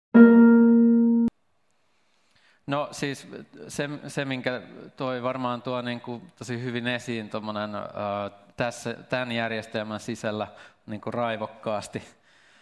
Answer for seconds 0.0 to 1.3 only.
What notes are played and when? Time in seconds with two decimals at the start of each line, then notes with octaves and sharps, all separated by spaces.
0.14 A#3 A#4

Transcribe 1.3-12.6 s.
No siis se, se minkä toi varmaan tuo niin kuin tosi hyvin esiin uh, tässä, tämän järjestelmän sisällä niin kuin raivokkaasti